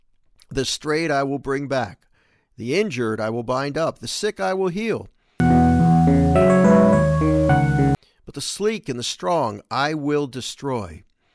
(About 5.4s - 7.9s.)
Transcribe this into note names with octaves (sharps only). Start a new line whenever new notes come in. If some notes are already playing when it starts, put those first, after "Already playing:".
Already playing: E2 B2 F#5
B2
E2
C#3
F#3 E5
C#5
G#2 B4
D#2 C#5
D#3
C#2 F#5
C#3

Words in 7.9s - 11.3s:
but the sleek and the strong I will destroy,